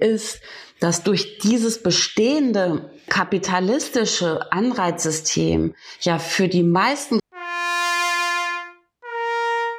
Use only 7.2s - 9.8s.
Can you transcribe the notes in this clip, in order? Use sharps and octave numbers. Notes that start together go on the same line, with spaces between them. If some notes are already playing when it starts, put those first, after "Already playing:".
F4
A#4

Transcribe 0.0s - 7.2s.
ist, dass durch dieses bestehende kapitalistische Anreizsystem ja für die meisten